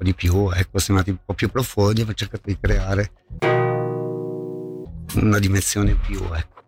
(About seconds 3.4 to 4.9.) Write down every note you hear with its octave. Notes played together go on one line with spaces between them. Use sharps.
B2 D#3 F3 B3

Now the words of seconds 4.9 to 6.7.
una dimensione in più, ecco.